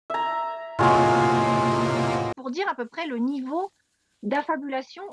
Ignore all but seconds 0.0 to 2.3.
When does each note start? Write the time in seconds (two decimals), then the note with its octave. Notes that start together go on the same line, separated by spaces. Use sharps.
0.10 E5 A#5
0.79 A2 C3 F#3 G#3 A#3 F4